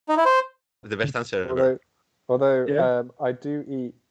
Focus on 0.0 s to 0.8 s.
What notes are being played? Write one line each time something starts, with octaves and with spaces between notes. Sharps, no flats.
D#4
E4
C5